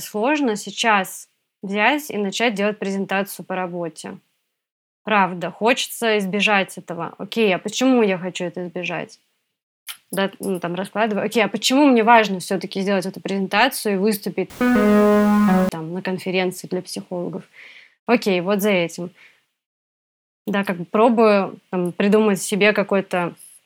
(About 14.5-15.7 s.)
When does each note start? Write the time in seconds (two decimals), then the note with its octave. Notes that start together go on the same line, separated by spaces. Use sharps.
14.61 B3
14.75 G#3
15.48 F#3